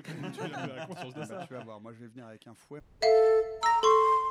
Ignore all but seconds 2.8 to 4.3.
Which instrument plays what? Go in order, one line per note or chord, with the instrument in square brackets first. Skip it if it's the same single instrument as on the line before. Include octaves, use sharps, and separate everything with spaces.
[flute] A4 [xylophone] E5 F5
[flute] A#5 [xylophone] E6 A#6
[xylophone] A4 C#6 [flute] C6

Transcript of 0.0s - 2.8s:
Quand même. Tu as la conscience de Bah, ça. tu vas voir. Moi, je vais venir avec un fouet.